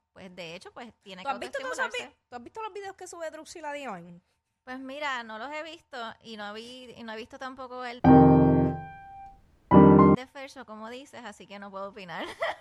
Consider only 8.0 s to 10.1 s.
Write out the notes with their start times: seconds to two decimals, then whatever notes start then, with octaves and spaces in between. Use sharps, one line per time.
8.04 F2 C3 D#3 G5
9.71 F2 D#3 G3 D4 B5
9.99 C6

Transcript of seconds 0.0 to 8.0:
Pues, de hecho, pues, tiene ¿Tú que has, visto todos esos autoestimularse. vi- ¿Tú has visto los videos que sube Druxila Divine? Pues mira, no los he visto y no, vi, y no he visto tampoco el